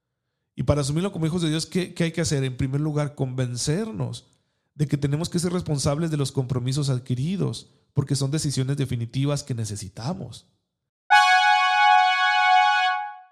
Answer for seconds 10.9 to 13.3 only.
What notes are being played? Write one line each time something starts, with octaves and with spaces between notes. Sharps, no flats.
F#5 G#5 C#6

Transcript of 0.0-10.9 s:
Y para asumirlo como hijos de Dios, ¿qué, hay que hacer? En primer lugar, convencernos de que tenemos que ser responsables de los compromisos adquiridos, porque son decisiones definitivas que necesitamos.